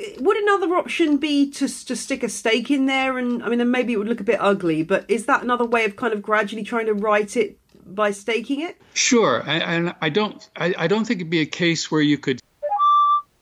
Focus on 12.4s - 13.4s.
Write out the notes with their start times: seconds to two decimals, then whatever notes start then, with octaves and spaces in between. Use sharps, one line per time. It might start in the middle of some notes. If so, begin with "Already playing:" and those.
12.62 D5
12.70 G#5
12.77 D6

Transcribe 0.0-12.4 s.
Would another option be to to stick a stake in there? And I mean, and maybe it would look a bit ugly, but is that another way of kind of gradually trying to right it by staking it? Sure, and I don't, I, I, don't think it'd be a case where you could